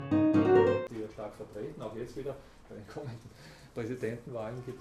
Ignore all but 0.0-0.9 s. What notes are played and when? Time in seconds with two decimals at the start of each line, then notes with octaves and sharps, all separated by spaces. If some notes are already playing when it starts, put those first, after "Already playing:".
Already playing: C#3
0.11 D#4
0.33 C#3 F3 A#3 C#4 D#4
0.45 F#4
0.55 A#4
0.67 C5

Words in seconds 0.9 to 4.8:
die ja stark vertreten, auch jetzt wieder bei den kommenden Präsidentenwahlen gibt